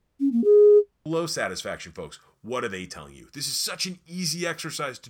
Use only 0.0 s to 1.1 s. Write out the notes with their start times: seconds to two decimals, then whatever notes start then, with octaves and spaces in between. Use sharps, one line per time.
0.20 C#4
0.32 A#3
0.44 G#4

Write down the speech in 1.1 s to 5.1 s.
low satisfaction folks. What are they telling you? This is such an easy exercise to